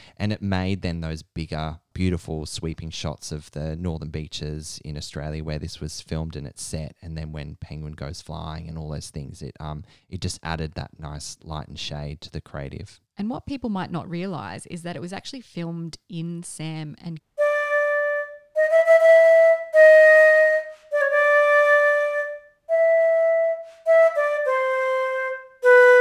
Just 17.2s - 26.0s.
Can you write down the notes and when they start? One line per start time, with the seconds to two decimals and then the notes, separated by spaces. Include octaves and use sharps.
17.38 D5
18.56 D#5
18.71 E5
18.86 E5
19.00 E5
19.74 D#5
20.92 D5
21.01 C#5
21.10 D5
22.69 E5
23.86 E5
24.16 D5
24.46 C5
25.63 B4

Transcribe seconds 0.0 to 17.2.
And it made then those bigger, beautiful, sweeping shots of the northern beaches in Australia where this was filmed and it's set. And then when Penguin goes flying and all those things, it um it just added that nice light and shade to the creative. And what people might not realize is that it was actually filmed in Sam and